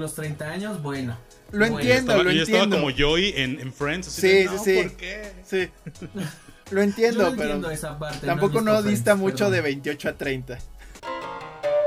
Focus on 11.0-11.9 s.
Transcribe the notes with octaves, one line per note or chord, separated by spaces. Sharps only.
C4 E4 A#4
F3 A#3 C#4
D#3
D3 D#4 D5 F#5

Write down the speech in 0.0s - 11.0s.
los 30 años. Bueno. Lo Bueno, entiendo, Estaba- lo yo estaba entiendo. como Joey en, en Friends. así Sí, de, sí, "No, sí. ¿Por qué? Sí. Lo Yo entiendo, no pero entiendo esa parte. tampoco no, visto dista Friends, mucho perdón. de 28 a 30.